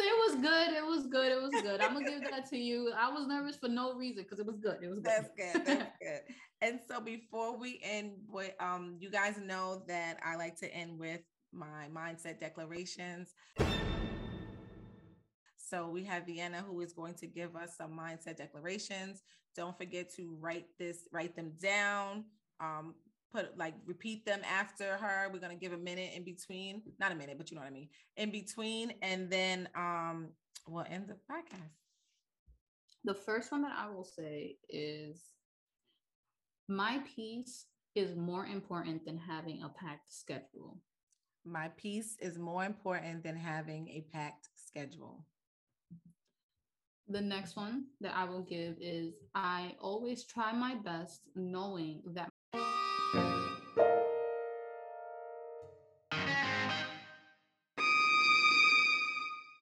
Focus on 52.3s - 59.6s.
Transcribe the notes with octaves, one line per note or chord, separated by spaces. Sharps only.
A#3 G4 D#6
F#2 A#2 F3
A4 A#4 D5 D#5 F5
F#2 D#3
C#4
G#2 C4
D#4 G5
D#6 D7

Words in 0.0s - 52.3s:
It was good. It was good. It was good. I'm gonna give that to you. I was nervous for no reason because it was good. It was good. That's good. That's good. And so before we end, with um, you guys know that I like to end with my mindset declarations. So we have Vienna who is going to give us some mindset declarations. Don't forget to write this, write them down. Um, put like repeat them after her. We're gonna give a minute in between, not a minute, but you know what I mean, in between, and then um we'll end the podcast. The first one that I will say is my peace is more important than having a packed schedule. My peace is more important than having a packed schedule. The next one that I will give is I always try my best, knowing that